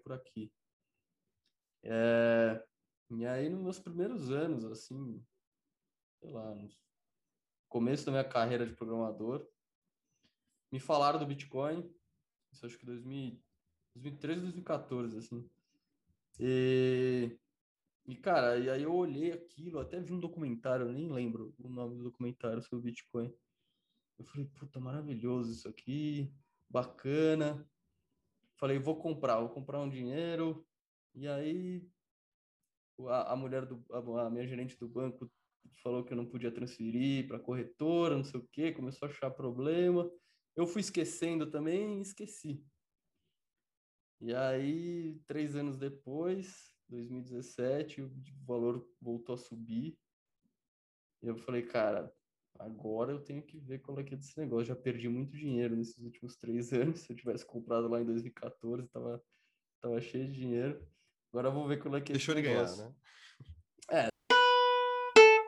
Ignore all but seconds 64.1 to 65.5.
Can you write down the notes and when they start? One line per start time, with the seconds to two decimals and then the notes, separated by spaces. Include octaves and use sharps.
64.30 B4
65.16 A4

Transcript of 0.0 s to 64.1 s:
por aqui. É... E aí nos meus primeiros anos, assim, sei lá, no começo da minha carreira de programador, me falaram do Bitcoin, isso acho que 2000, 2013, 2014, assim. E, e, cara, e aí eu olhei aquilo, até vi um documentário, eu nem lembro o nome do documentário sobre Bitcoin. Eu falei, puta, maravilhoso isso aqui, bacana. Falei, vou comprar, vou comprar um dinheiro. E aí a, a mulher do a, a minha gerente do banco falou que eu não podia transferir para corretora, não sei o quê, começou a achar problema. Eu fui esquecendo também esqueci. E aí, três anos depois, 2017, o valor voltou a subir. E eu falei, cara, agora eu tenho que ver qual é que é desse negócio. Já perdi muito dinheiro nesses últimos três anos. Se eu tivesse comprado lá em 2014, tava, tava cheio de dinheiro. Agora vou ver qual é que é Deixou de ganhar, né? É,